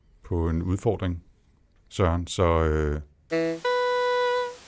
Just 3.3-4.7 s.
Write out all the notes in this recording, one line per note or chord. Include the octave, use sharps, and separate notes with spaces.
E3
B4